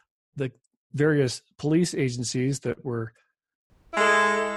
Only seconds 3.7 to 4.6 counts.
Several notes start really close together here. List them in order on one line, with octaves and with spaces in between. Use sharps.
E4 G#3 A4